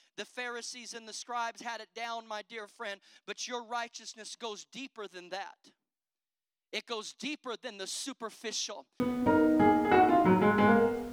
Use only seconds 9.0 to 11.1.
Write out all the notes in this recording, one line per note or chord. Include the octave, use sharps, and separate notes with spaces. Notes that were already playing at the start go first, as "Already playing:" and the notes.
Already playing: B3
D#4 A#4
A#3 G#4
G#4
D#4 F#4
F4
F#3 A#3
G#3
G#3 B3
A#3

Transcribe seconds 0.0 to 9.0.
The Pharisees and the scribes had it down, my dear friend, but your righteousness goes deeper than that. It goes deeper than the superficial.